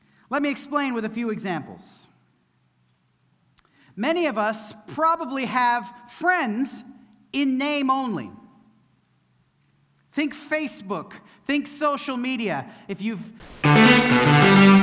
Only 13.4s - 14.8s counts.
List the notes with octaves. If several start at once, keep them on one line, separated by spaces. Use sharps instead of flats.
D3
A3
B3
B2
D3
G3
G3